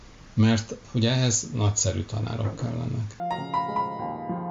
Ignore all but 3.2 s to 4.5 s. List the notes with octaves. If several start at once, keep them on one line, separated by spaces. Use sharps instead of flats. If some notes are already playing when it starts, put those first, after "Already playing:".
Already playing: F3 F5
A#5
C#3
B5
G#3
B5
D#2
F3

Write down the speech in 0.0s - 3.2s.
mert ugye ehhez nagyszerű tanárok kellenek.